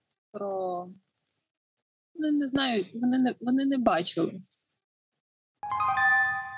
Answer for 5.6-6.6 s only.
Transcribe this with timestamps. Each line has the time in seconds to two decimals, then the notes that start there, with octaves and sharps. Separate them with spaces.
5.63 G#5
5.72 C6
5.80 D#6
5.88 G5
5.97 A6